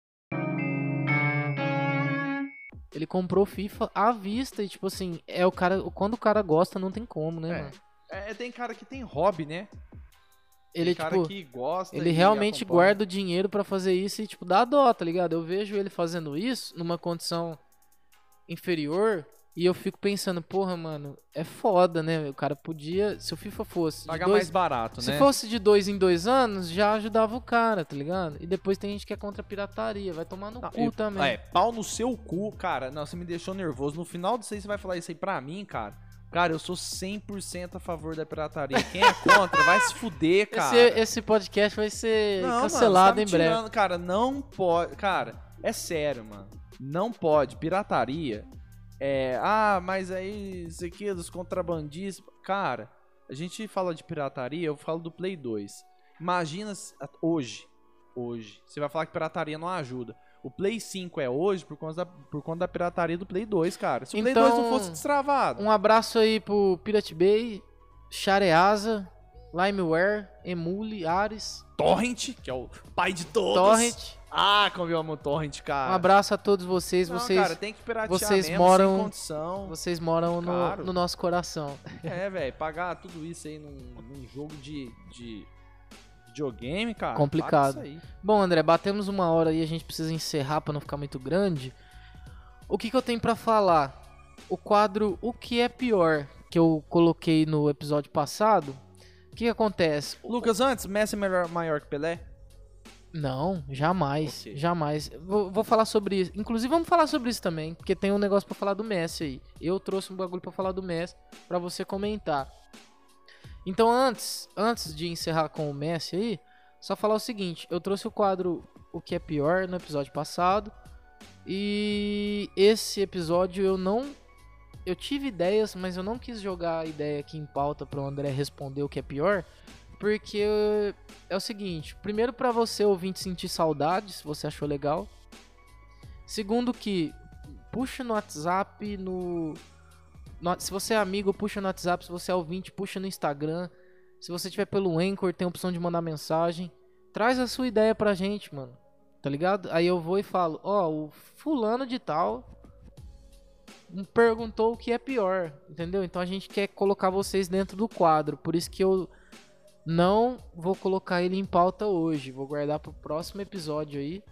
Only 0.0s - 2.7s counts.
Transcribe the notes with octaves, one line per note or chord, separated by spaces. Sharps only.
C#3 E3 F#3 D#4 D7
C7 E7
D3 C#7
D#3 E3 C#4